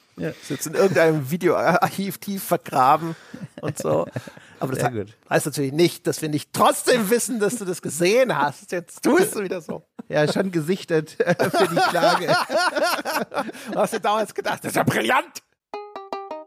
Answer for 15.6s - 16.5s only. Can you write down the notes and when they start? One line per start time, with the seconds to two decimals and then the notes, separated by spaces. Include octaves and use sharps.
15.74 G#4
15.96 G4
16.13 G4
16.31 D#4